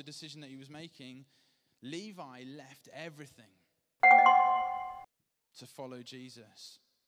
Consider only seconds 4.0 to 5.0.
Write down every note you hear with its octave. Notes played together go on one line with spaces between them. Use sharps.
F#5
G5
D#5
C6